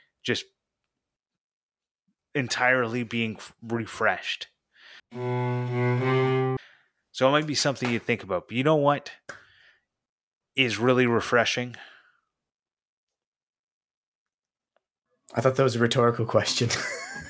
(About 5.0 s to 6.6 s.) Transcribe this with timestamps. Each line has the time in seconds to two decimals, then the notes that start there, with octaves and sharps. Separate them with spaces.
5.14 B2
5.72 B2
6.02 C3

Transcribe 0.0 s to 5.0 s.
just entirely being refreshed.